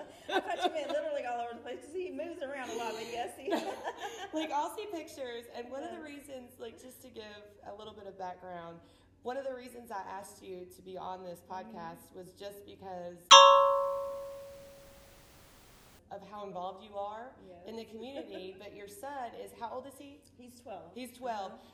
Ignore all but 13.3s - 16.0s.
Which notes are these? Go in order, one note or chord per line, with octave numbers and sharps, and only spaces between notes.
C#5 A#5 C6 C#6 E6